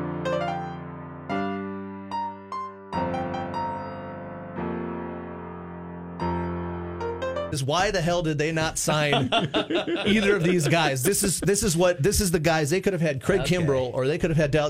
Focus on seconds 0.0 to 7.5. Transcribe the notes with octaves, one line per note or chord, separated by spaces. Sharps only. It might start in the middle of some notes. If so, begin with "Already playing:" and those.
Already playing: F1 F2 D3 F3 D4
C5
D5
F5
G5
G2 G3 D4 F5
A#5
C6
G1 F2 F3 C4 A#5
G5
G5
A#5
F1 F2 F3 A#3
F1 F2 F3 A#5
A#4
C5
D5